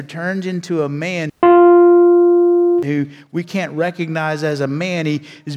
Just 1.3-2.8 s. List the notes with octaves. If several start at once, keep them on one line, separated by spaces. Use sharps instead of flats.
F4